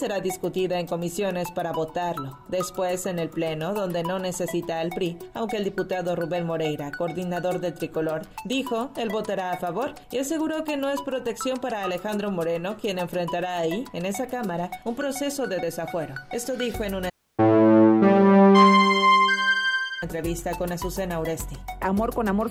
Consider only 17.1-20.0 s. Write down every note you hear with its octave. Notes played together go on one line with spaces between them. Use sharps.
A2
G3
C6
G6